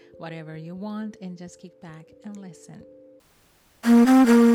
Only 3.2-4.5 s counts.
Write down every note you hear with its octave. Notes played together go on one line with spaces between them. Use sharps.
A#3
C4
A#3